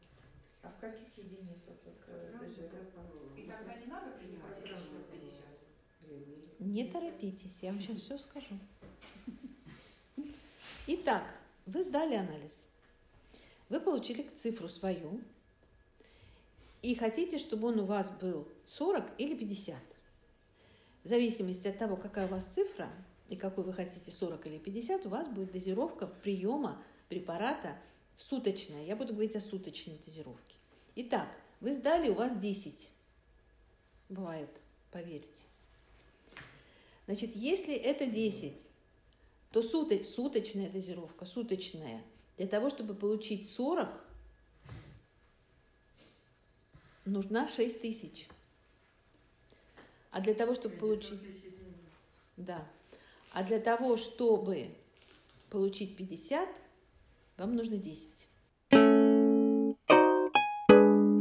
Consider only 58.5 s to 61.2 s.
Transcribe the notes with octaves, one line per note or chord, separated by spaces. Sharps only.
A3 C#4
D#4 F#4 C5 D5 D#5
G#5
G#3 D4 G#4 B4